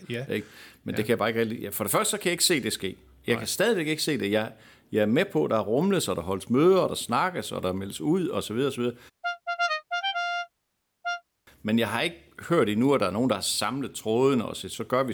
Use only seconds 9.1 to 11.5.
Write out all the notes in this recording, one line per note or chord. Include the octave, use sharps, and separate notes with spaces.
F5
F5
F5
D#5
F5
G5
F5
F5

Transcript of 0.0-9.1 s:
ja. Ikke? Men det kan jeg bare ikke rigtig... ja, For det første, så kan jeg ikke se det ske. Jeg kan stadigvæk ikke se det. Jeg, jeg er med på, at der er rumles, og der holdes møder, og der snakkes, og der meldes ud, og så videre, og så videre.